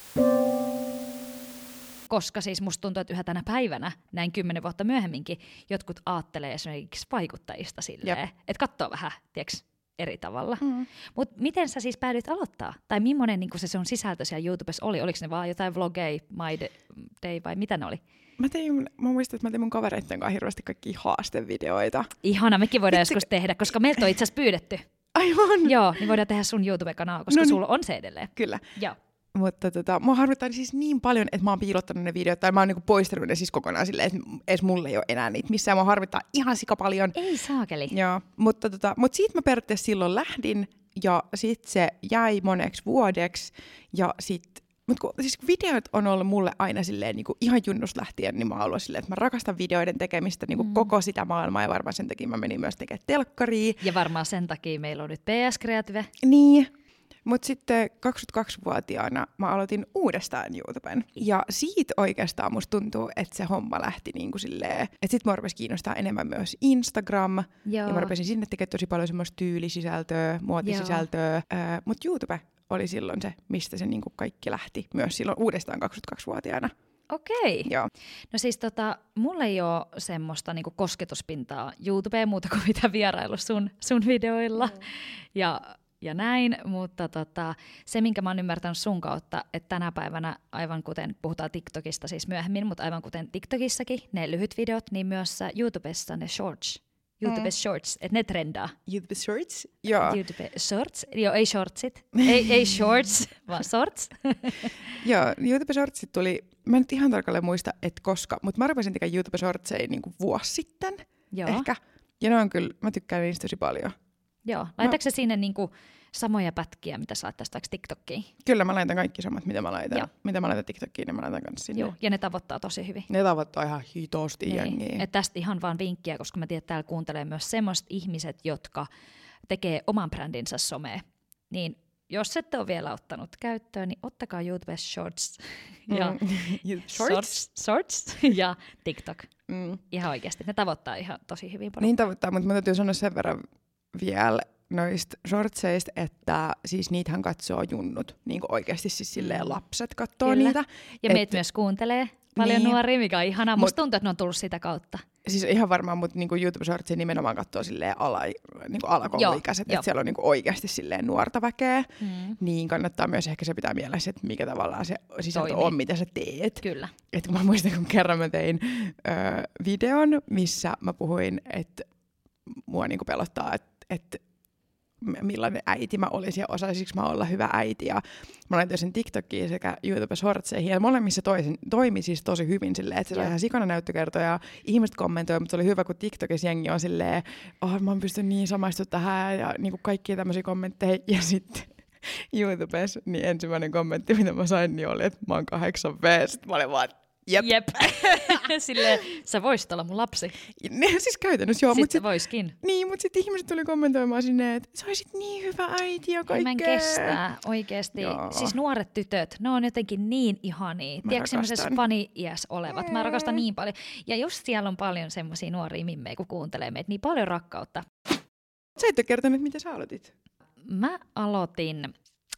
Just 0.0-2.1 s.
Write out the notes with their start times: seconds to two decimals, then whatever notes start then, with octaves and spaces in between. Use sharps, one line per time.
0.16 B3 C4 C5 D5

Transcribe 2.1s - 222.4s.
koska siis musta tuntuu, että yhä tänä päivänä, näin kymmenen vuotta myöhemminkin, jotkut aattelee esimerkiksi vaikuttajista silleen, että katsoo vähän, tiiäks, eri tavalla. Mm. Mutta miten sä siis päädyit aloittaa? Tai millainen niinku se sun sisältö siellä YouTubessa oli? Oliko ne vaan jotain vlogeja, my day vai mitä ne oli? Mä tein, mä muistan, että mä tein mun kavereitten kanssa hirveästi kaikkia haastevideoita. Ihana, mekin voidaan Vitsi- joskus tehdä, koska meiltä on itse asiassa pyydetty. Aivan! Joo, niin voidaan tehdä sun YouTube-kanava, koska No niin. sulla on se edelleen. Kyllä. Joo. Mutta tota, mua harmittaa siis niin paljon, että mä oon piilottanut ne videot, tai mä oon niinku poistanut ne siis kokonaan silleen, että edes mulle ei ole enää niitä missään. Mua harmittaa ihan sika paljon. Ei saakeli. Joo, mutta, tota, mutta siitä mä periaatteessa silloin lähdin, ja sitten se jäi moneksi vuodeksi, ja sitten mutta kun, siis kun videot on ollut mulle aina silleen niin kuin ihan junnusta lähtien, niin mä oon ollut silleen, että mä rakastan videoiden tekemistä niin kuin Mm. koko sitä maailmaa, ja varmaan sen takia mä menin myös tekemään telkkaria. Ja varmaan sen takia meillä on nyt PS Creative. Niin, mutta sitten 22-vuotiaana mä aloitin uudestaan YouTuben. Ja siitä oikeastaan musta tuntuu, että se homma lähti niin kuin silleen, että sitten mä rupesin kiinnostaa enemmän myös Instagram. Joo. Ja mä rupesin sinne tekemään tosi paljon semmoista tyylisisältöä, muotisisältöä. Mutta YouTube oli silloin se, mistä se niinku kaikki lähti. Myös silloin uudestaan 22-vuotiaana. Okei. Joo. No siis tota, mulla ei ole semmoista niinku kosketuspintaa YouTubeen muuta kuin mitä vierailu sun, sun videoilla mm. ja, ja näin, mutta tota, se minkä mä oon ymmärtänyt sun kautta, että tänä päivänä, aivan kuten puhutaan TikTokista siis myöhemmin, mutta aivan kuten TikTokissakin, ne lyhyt videot, niin myös YouTubessa ne shorts, YouTube mm. shorts, että ne trendaa. YouTube Shorts? Joo. YouTube shorts, joo ei shortsit, ei, ei shorts, vaan shorts. Joo, YouTube Shortsit tuli, mä en nyt ihan tarkalleen muista, että koska, mutta mä rupesin tekemään YouTube Shortseja niinku vuosi sitten joo. ehkä. Ja ne on kyllä, mä tykkään niistä tosi paljon. Joo, laitatko no. sinne niinku samoja pätkiä, mitä sä laittaisit vaikka TikTokkiin? Kyllä mä laitan kaikki samat, mitä mä laitan. Joo. Mitä mä laitan TikTokiin, niin mä laitan kanssa sinne. Joo, ja ne tavoittaa tosi hyvin. Ne tavoittaa ihan hitosti Niin. jengiä. Et tästä ihan vaan vinkkiä, koska mä tiedän, että täällä kuuntelee myös semmoiset ihmiset, jotka tekee oman brändinsä somea. Niin jos ette ole vielä ottanut käyttöön, niin ottakaa YouTube Shorts ja Mm. Shorts? Shorts, shorts ja TikTok. Mm. Ihan oikeasti. Ne tavoittaa ihan tosi hyvin paljon. Niin tavoittaa, mutta mä täytyy sanoa sen verran vielä noista shortseista, että siis niitähän katsoo junnut, niin kuin oikeasti siis silleen lapset katsoo Kyllä. niitä. ja et- meitä myös kuuntelee paljon Niin. nuoria, mikä on ihanaa. Mut- Musta tuntuu, että ne on tullut sitä kautta. Siis ihan varmaan, mutta niin YouTube Shortsia nimenomaan katsoo silleen ala, niin kuin alakouluikäiset, että siellä on niin kuin oikeasti silleen nuorta väkeä. Mm. Niin kannattaa myös ehkä se pitää mielessä, että mikä tavallaan se sisältö Toimii. on, mitä sä teet. Kyllä. Et kun mä muistan, kun kerran mä tein ö, videon, missä mä puhuin, että mua niinku pelottaa, että et millainen äiti mä olisin ja osaisinko mä olla hyvä äiti. Ja mä laitoin sen TikTokiin sekä YouTube Shortseihin ja molemmissa toisin, toimi siis tosi hyvin silleen, että se oli ihan sikana näyttökertoja ja ihmiset kommentoi, mutta se oli hyvä, kun TikTokissa jengi on silleen, oh, mä oon pystynyt niin samaistumaan tähän ja niinku kaikkia tämmöisiä kommentteja ja sitten YouTubessa, niin ensimmäinen kommentti, mitä mä sain, niin oli, että mä oon kahdeksan V. Sitten mä olin vaan, Jep. Jep. Silleen, sä voisit olla mun lapsi. Ne, siis käytännössä joo, mutta Sitten sit, voiskin. niin, mut sit ihmiset tuli kommentoimaan sinne, että sä olisit niin hyvä äiti ja kaikkea. mä en kestää oikeesti. Joo. Siis nuoret tytöt, ne on jotenkin niin ihania. Mä Tiedätkö semmoisessa fani-iässä olevat? Mä rakastan niin paljon. Ja just siellä on paljon semmoisia nuoria mimmejä, kun kuuntelee meitä, niin paljon rakkautta. Sä et ole kertonut, mitä sä aloitit. Mä aloitin